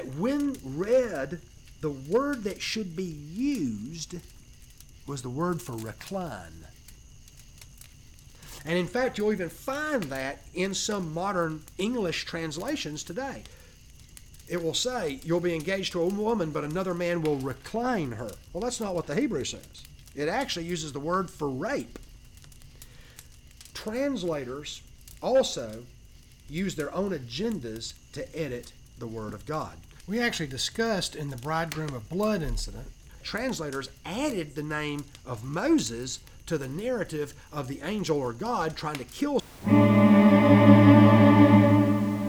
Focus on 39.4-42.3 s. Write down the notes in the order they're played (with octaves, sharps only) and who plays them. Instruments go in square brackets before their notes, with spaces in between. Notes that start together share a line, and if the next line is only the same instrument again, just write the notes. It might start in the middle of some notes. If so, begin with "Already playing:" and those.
[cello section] A2 G#3 D4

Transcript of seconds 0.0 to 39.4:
when read, the word that should be used was the word for recline. And in fact, you'll even find that in some modern English translations today it will say, You'll be engaged to a woman, but another man will recline her. Well, that's not what the Hebrew says. It actually uses the word for rape. Translators also use their own agendas to edit the Word of God. We actually discussed in the Bridegroom of Blood incident, translators added the name of Moses to the narrative of the angel or God trying to kill